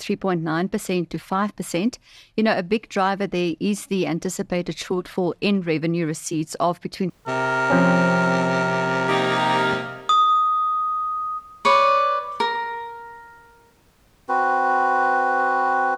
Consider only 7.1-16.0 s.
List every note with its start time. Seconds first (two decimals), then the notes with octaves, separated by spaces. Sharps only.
7.27 C3 A#4
7.70 F3 C4 C#4
9.08 A#3 D#4 G4
10.09 D#6
11.65 B4 C#5 D5
12.40 A#4
14.29 C4 F#4 B4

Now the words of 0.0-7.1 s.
3.9% to 5%, you know, a big driver there is the anticipated shortfall in revenue receipts of between